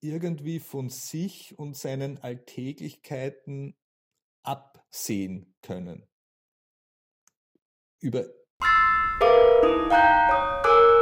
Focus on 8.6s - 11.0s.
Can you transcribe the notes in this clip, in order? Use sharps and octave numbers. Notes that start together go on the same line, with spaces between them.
C6 E6 F6 A6 C7
G#4 A#4 B4 E5 F5 D6
D#4 E4 D#6
F5 G5 A#5 F#6 G6
C#5 D#6
A#4 G#5 D6 E6 F#6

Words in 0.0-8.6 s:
irgendwie von sich und seinen Alltäglichkeiten absehen können. Über